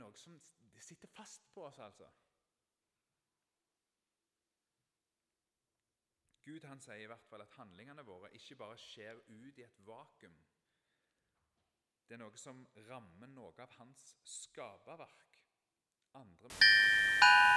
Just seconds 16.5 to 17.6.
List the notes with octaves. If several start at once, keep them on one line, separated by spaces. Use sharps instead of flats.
G6 A6 A#6 D7 G7
G#5 B5 F#6 G6 D#7 F7